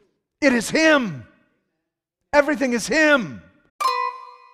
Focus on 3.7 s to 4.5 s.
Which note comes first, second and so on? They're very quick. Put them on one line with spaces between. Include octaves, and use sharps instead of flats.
D6 C6 B4